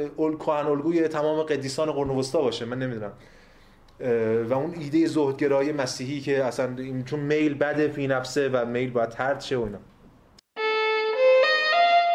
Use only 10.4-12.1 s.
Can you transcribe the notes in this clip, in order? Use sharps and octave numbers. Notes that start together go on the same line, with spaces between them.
A4
C5
D#5
F5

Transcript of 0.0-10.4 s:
کهن الگوی تمام قدیسان قرن وسطا باشه من نمی‌دونم. و اون ایده زهدگرایی مسیحی که اصلا چون میل بده فی نفسه و میل باید ترد شه و اینا.